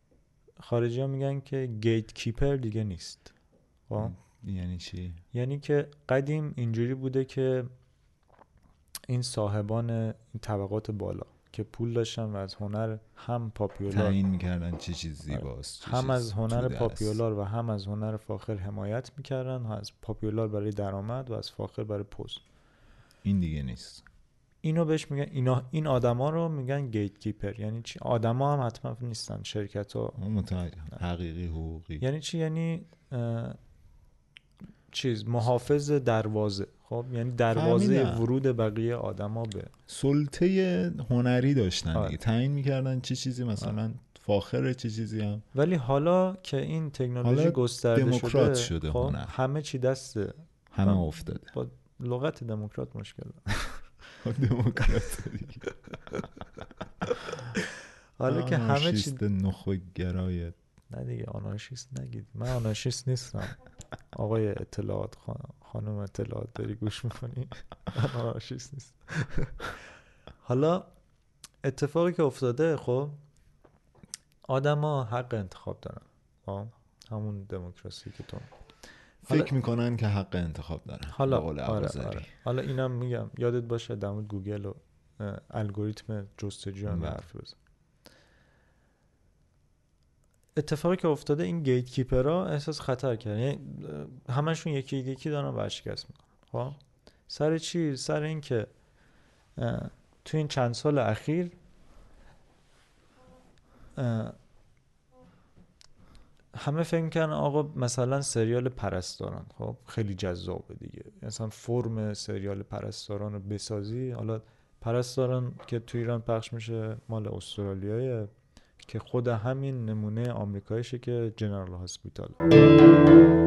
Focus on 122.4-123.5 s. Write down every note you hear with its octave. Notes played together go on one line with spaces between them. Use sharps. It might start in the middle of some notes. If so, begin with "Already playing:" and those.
Already playing: E2
D3
E2
E2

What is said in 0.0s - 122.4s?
خارجی ها میگن که گیت کیپر دیگه نیست خب؟ یعنی چی؟ یعنی که قدیم اینجوری بوده که این صاحبان این طبقات بالا که پول داشتن و از هنر هم پاپیولار تعیین می‌کردن چه چیز زیباست چه هم چیز از هنر. پاپیولار و هم از هنر فاخر حمایت می‌کردن و از پاپیولار برای درآمد و از فاخر برای پست. این دیگه نیست. اینو بهش میگن اینا این آدما رو میگن گیت کیپر یعنی چی؟ آدما هم حتما نیستن شرکت ها حقیقی حقوقی. یعنی چی؟ یعنی چیز محافظ دروازه. خب یعنی دروازه فهمیدم. ورود بقیه آدما به سلطه هنری داشتن آره. دیگه تعیین می‌کردن چه چیزی مثلا فاخره چه چیزی هم ولی حالا که این تکنولوژی گسترده شده, شده خب هنر. همه چی دست همه آه. افتاده با لغت دموکرات مشکل. دموکرات. حالا که همه چی گرای نه دیگه آنارشیست نگید من آنارشیست نیستم آقای اطلاعات خان- خانم اطلاعات داری گوش می‌کنی من آنارشیست نیست حالا اتفاقی که افتاده خب آدما حق انتخاب دارن خب همون دموکراسی که تو فکر می‌کنن که حق انتخاب دارن حالا آره. آره. حالا اینم میگم یادت باشه در مورد گوگل و الگوریتم جستجو هم بله. حرف بزن اتفاقی که افتاده این گیت کیپرها احساس خطر کردن. یعنی همشون یکی یکی دارن ورشکست می‌کنن. خب؟ سر چی؟ سر این که اه، تو این چند سال اخیر همه فکر می‌کنن آقا مثلا سریال پرستاران. خب؟ خیلی جذابه دیگه. مثلا فرم سریال پرستاران رو بسازی. حالا پرستاران که تو ایران پخش میشه مال استرالیایه که خود همین نمونه آمریکاییشه که جنرال هاسپیتال.